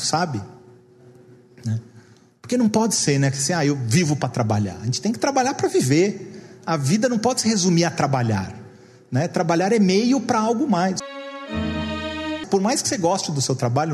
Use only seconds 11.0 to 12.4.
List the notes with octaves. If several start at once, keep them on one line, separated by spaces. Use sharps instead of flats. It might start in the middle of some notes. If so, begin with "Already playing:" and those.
Already playing: C#4 C#5
E2 D#3 A3 D#4 D#5